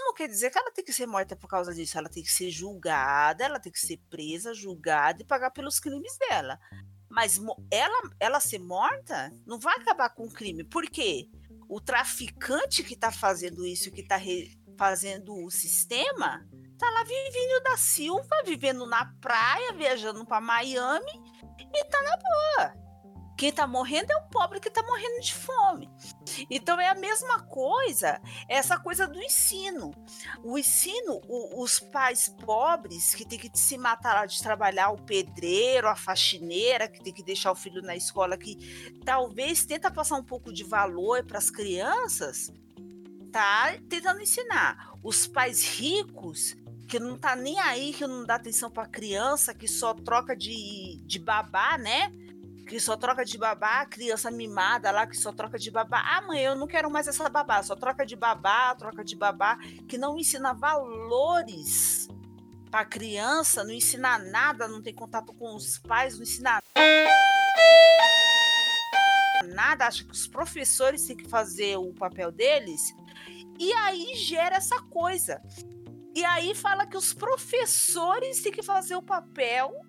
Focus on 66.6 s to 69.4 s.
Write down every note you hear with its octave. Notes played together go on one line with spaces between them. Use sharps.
D#4
G5
E5
A#5
G5